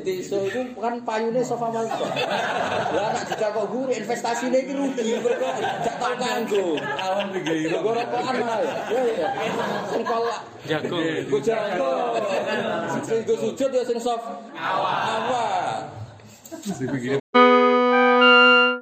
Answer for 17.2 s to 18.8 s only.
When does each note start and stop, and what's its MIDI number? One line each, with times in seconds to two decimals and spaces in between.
17.35 18.76 59
17.35 17.75 68
17.92 18.14 79
18.21 18.74 89